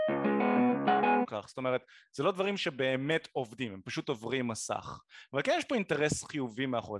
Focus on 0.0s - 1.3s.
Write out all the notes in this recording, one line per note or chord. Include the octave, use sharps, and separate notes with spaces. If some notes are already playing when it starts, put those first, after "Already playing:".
Already playing: D#5
C#2
G#3
B3
B2
C#2
G#3 F#5
B3 G#5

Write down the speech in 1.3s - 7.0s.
כך, זאת אומרת, זה לא דברים שבאמת עובדים, הם פשוט עוברים מסך. אבל כן יש פה אינטרס חיובי מאחורי